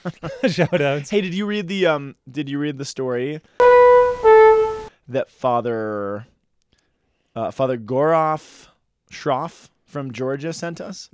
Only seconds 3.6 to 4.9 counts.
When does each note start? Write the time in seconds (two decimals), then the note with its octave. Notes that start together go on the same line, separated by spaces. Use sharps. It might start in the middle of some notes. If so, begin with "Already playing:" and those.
Already playing: B4
4.24 A4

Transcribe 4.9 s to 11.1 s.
that Father, uh, Father Goroff Schroff from Georgia sent us?